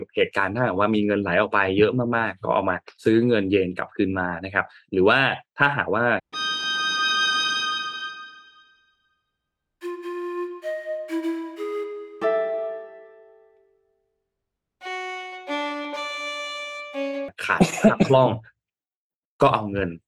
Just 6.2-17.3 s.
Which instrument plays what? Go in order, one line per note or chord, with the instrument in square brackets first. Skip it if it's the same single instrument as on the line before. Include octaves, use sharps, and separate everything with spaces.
[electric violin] D#6 G6
[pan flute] F4
F4
D#5
E4
E4
G#4
[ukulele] G4 A4 E5
[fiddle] F#4
D4
D5
C#4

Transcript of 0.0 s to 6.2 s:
เหตุการณ์ถ้าว่ามีเงินไหลออกไปเยอะมากๆ ก็เอามาซื้อเงินเยนกลับคืนมานะครับ หรือว่าถ้าหากว่า